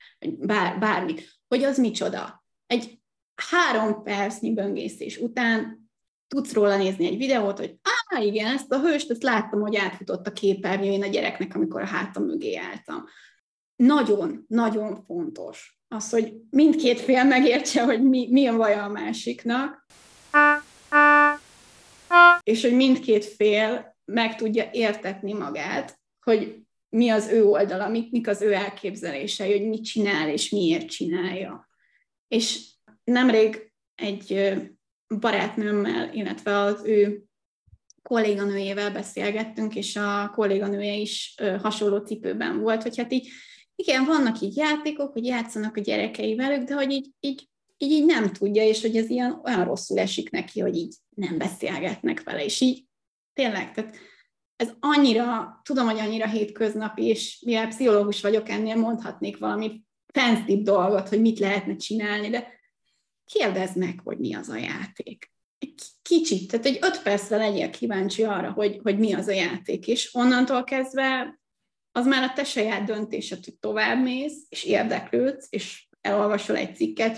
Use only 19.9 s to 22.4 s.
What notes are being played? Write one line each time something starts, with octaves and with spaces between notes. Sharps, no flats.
D4
D4
F4